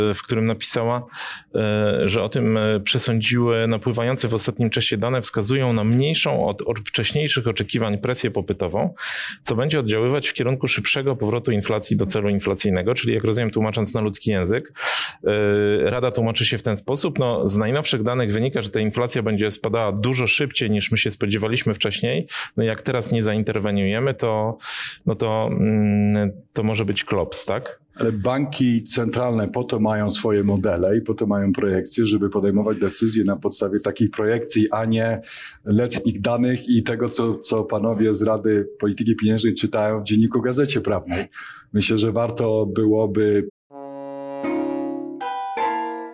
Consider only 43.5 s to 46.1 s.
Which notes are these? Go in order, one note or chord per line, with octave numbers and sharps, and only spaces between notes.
C#3
C#4 D#4 F4
B4 G5
A#3 E4 A#4 C5 A5 A#5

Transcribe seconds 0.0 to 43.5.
e, w którym napisała, e, że o tym e, przesądziły napływające w ostatnim czasie dane wskazują na mniejszą od, wcześniejszych oczekiwań presję popytową, co będzie oddziaływać w kierunku szybszego powrotu inflacji do celu inflacyjnego, czyli jak rozumiem tłumacząc na ludzki język, Rada tłumaczy się w ten sposób, no z najnowszych danych wynika, że ta inflacja będzie spadała dużo szybciej niż my się spodziewaliśmy wcześniej, no jak teraz nie zainterweniujemy, to, no to, mm, to może być klops, tak? Ale banki centralne po to mają swoje modele i po to mają projekcje, żeby podejmować decyzje na podstawie takich projekcji, a nie letnich danych i tego, co, co panowie z Rady Polityki Pieniężnej czytają w dzienniku Gazecie Prawnej. Myślę, że warto byłoby